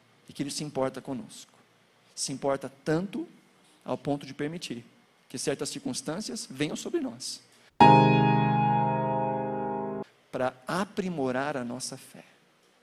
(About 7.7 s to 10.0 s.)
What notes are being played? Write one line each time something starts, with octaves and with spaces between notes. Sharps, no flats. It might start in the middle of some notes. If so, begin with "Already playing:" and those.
C3 D#3 G#3 G#5 A#5